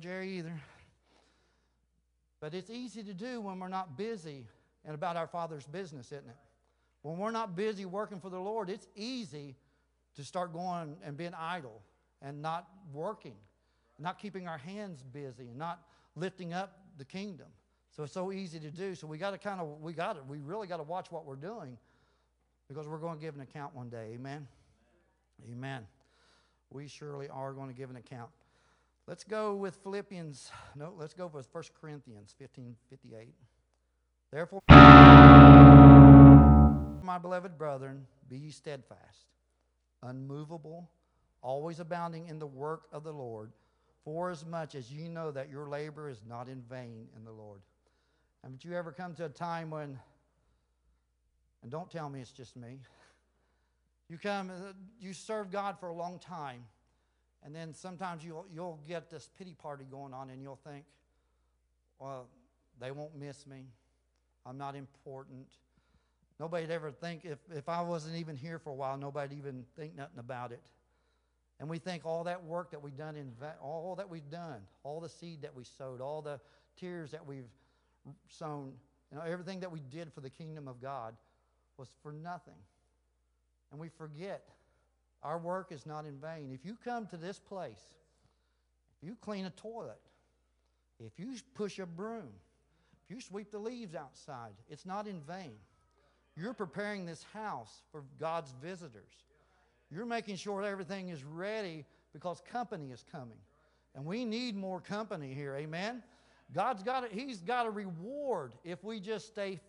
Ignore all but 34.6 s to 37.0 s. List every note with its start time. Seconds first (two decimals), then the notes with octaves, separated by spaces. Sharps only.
34.70 D2 C#3 D4